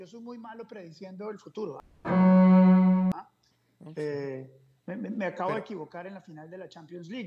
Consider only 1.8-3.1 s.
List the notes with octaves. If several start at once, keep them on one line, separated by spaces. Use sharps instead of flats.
F#3